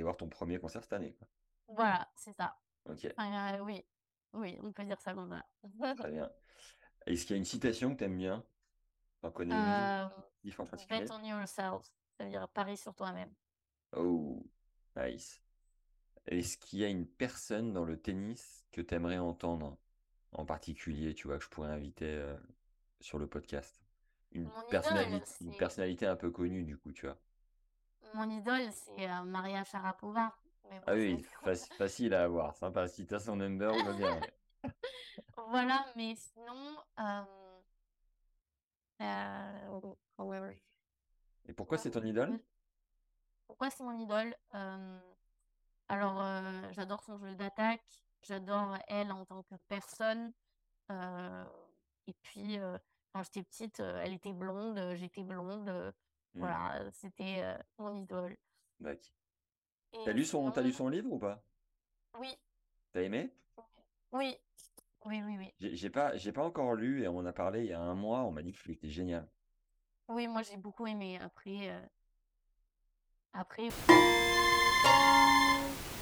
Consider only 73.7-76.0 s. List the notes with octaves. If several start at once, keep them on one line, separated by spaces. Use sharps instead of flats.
A#3 F4 G#5 C6 A6 C7
C#4 A#5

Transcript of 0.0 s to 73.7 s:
voir ton premier concert cette année, quoi. Voilà, c'est ça. Ok, Enfin, oui, oui, on peut dire ça comme ça. très bien. Est-ce qu'il y a une citation que t'aimes bien? T'en connais une, Diff en particulier? bet on yourself, ça veut dire parie sur toi-même. Oh, nice. Est-ce qu'il y a une personne dans le tennis que t'aimerais entendre en particulier, tu vois, que je pourrais inviter euh, sur le podcast? Une Mon idole, une personnalité un peu connue, du coup, tu vois. mon idole, c'est euh, Maria Sharapova. Mais bon, Ah oui, faci- facile à avoir, sympa. Si t'as son number, on va bien. Voilà, mais sinon, euh, euh, Et pourquoi c'est ton idole? Pourquoi c'est mon idole? Euh, alors, euh, j'adore son jeu d'attaque, j'adore elle en tant que personne. euh, et puis, euh, quand j'étais petite, euh, elle était blonde, euh, j'étais blonde. euh, Hmm, voilà, c'était euh, mon idole. d'accord. T'as lu son, t'as lu son livre ou pas? oui, T'as aimé? oui, oui, oui, oui. J'ai pas, j'ai pas encore lu et on en a parlé il y a un mois. On m'a dit que c'était génial. Oui, moi j'ai beaucoup aimé. Après, euh, après